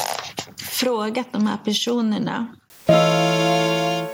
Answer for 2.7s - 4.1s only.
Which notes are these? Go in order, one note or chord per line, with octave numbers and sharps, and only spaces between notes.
E3 A3 E4 F4 C#5 D#5 F5